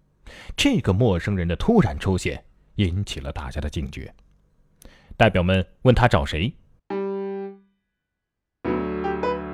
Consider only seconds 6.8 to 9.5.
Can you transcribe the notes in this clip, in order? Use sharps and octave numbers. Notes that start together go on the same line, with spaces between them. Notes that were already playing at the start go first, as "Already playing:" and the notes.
G3
D2 D3 F#3 B3
G4
B4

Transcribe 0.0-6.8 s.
这个陌生人的突然出现引起了大家的警觉。代表们问他找谁，